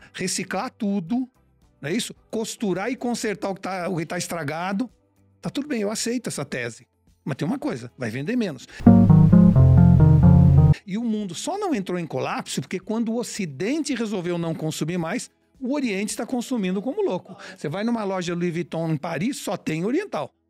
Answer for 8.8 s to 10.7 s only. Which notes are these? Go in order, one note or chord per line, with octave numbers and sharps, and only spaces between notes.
G#2 F#3 A#3
D#3 F#3
F3 G#3
F2 C3
F3
D#3
F2 C#3 F3
D#3